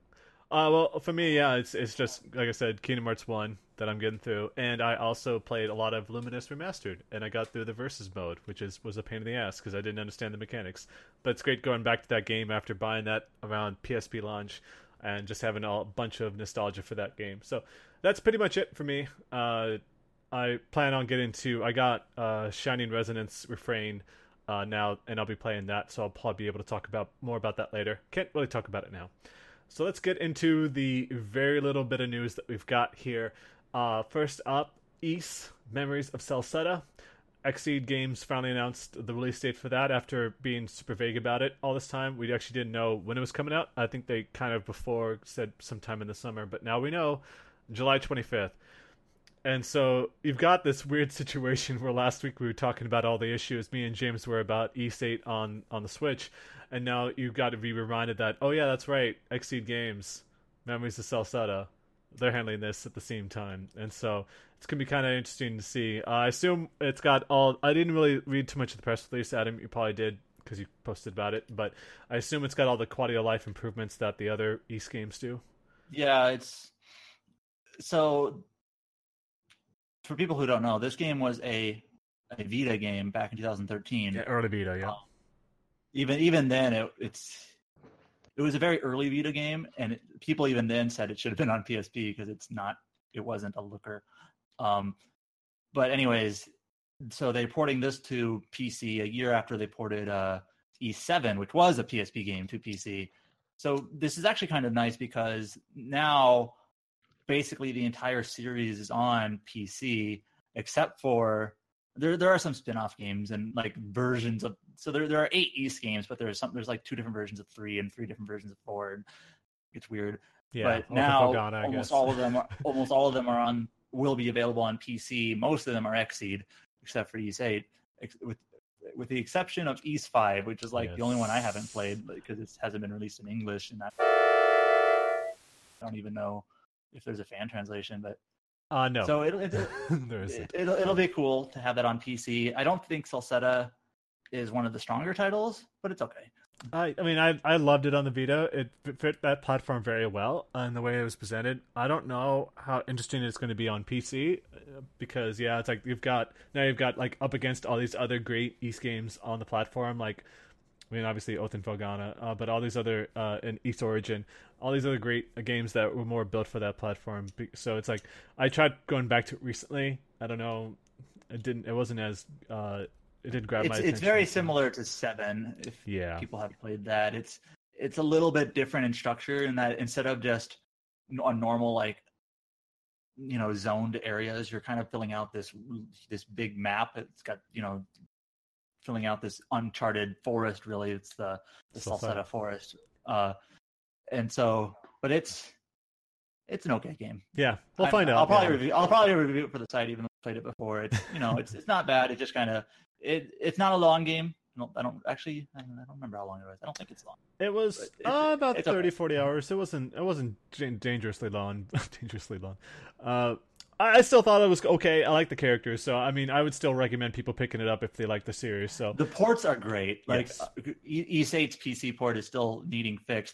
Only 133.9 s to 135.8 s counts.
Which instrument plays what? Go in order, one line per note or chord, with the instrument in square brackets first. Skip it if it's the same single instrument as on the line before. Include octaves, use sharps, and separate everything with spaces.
[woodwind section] F4 F#4 A4 A#4 D5 E5